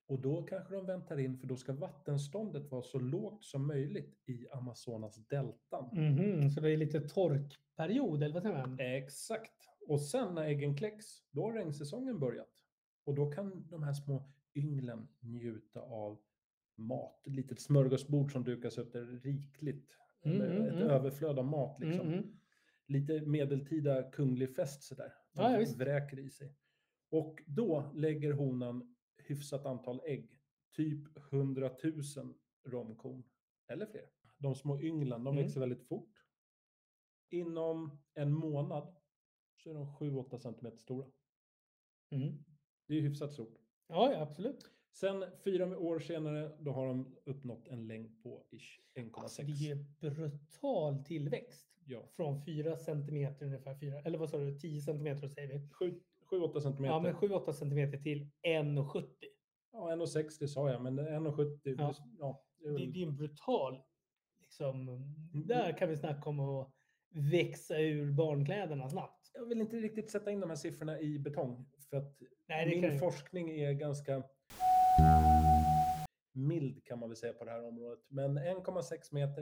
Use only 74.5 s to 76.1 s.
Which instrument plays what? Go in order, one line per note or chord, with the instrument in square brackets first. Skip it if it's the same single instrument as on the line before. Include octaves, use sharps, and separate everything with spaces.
[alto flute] F#5
[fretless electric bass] D#2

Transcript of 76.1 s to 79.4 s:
mild kan man väl säga på det här området. Men 1,6 meter,